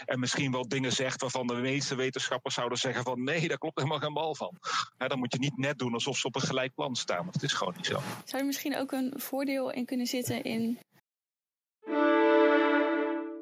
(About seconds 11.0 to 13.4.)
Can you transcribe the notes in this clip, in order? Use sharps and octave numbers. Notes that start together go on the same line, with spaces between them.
D4 E4 A4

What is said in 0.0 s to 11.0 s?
En misschien wel dingen zegt waarvan de meeste wetenschappers zouden zeggen van... nee, daar klopt helemaal geen bal van. Ja, dan moet je niet net doen alsof ze op een gelijk plan staan. Want het is gewoon niet zo. Zou er misschien ook een voordeel in kunnen zitten in...